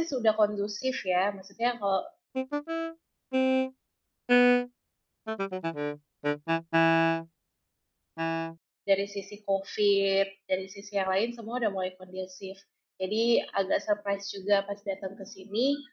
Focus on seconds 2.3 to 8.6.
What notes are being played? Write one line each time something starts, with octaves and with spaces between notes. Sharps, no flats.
C4
D4
E4
C4
B3
A3
G3
F#3
E3
D3
D3
E3
E3
E3